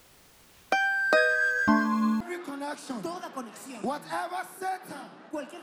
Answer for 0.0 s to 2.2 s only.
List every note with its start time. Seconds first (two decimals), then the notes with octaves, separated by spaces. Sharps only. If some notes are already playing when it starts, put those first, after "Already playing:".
0.72 G5 G6
1.13 B4 D#5 G#6
1.67 A3 D4 C6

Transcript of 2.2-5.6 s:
Every connection. Toda conexión. Whatever Satan Cualquier